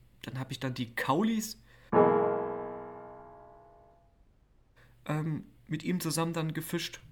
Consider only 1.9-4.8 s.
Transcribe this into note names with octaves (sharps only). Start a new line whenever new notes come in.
B1 B2 E3 G#3 A#3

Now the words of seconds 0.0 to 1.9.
dann habe ich dann die Kaulis